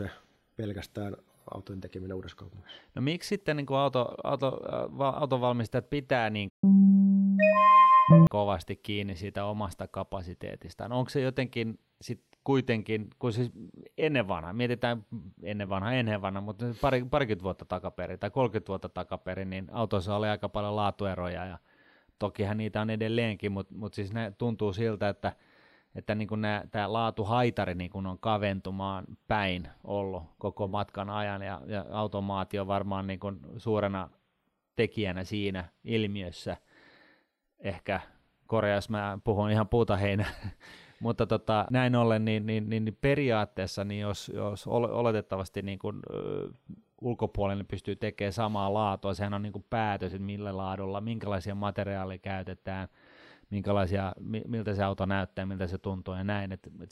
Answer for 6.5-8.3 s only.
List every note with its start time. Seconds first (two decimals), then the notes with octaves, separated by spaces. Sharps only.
6.63 G3
7.39 D#5 A#6 D#7
7.54 C6
8.08 D3 E3 D5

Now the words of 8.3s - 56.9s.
kovasti kiinni siitä omasta kapasiteetistaan? Onko se jotenkin sit kuitenkin, kun siis ennen vanha, mietitään ennen vanha, ennen vanha, mutta pari, parikymmentä vuotta takaperin tai 30 vuotta takaperin, niin autoissa oli aika paljon laatueroja ja tokihan niitä on edelleenkin, mutta, mutta siis ne tuntuu siltä, että– että niin tämä laatuhaitari niin on kaventumaan päin ollut koko matkan ajan ja, ja automaatio varmaan niin suurena tekijänä siinä ilmiössä. Ehkä korjaus, mä puhun ihan puuta heinä, mutta tota, näin ollen, niin, niin, niin periaatteessa, niin jos, jos oletettavasti niin kuin, ö, ulkopuolelle pystyy tekemään samaa laatua, sehän on niin kuin päätös, että millä laadulla, minkälaisia materiaaleja käytetään– minkälaisia, miltä se auto näyttää, miltä se tuntuu ja näin. Et, et